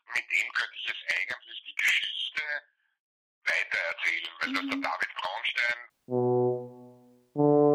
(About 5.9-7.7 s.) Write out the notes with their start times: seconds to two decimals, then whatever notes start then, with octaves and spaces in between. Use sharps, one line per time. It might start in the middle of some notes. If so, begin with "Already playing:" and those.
6.11 B2
7.37 D3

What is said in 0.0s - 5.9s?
mit dem könnte ich jetzt eigentlich die Geschichte weitererzählen, weil mhm. dass der David Braunstein,